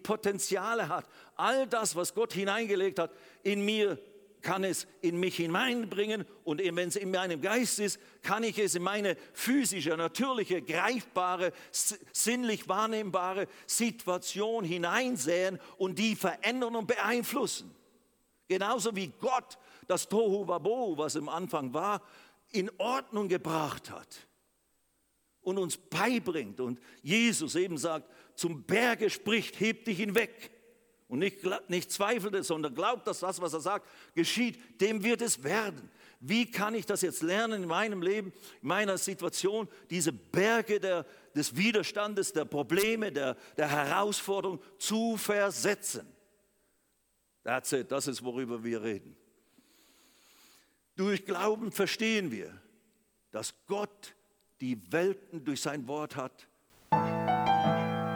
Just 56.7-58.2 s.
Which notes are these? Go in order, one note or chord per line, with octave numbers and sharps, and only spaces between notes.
A2 E3 A5
F#5
G5
A2 E3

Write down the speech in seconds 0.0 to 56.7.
Potenziale hat, all das, was Gott hineingelegt hat, in mir kann es in mich hineinbringen und wenn es in meinem Geist ist, kann ich es in meine physische, natürliche, greifbare, sinnlich wahrnehmbare Situation hineinsäen und die verändern und beeinflussen. Genauso wie Gott das Tohu Wabohu, was im Anfang war, in Ordnung gebracht hat. Und uns beibringt. Und Jesus eben sagt, zum Berge spricht, heb dich hinweg. Und nicht, nicht zweifelte, sondern glaubt, dass das, was er sagt, geschieht, dem wird es werden. Wie kann ich das jetzt lernen in meinem Leben, in meiner Situation, diese Berge der, des Widerstandes, der Probleme, der, der Herausforderung zu versetzen? That's it, das ist, worüber wir reden. Durch Glauben verstehen wir, dass Gott die Welten durch sein Wort hat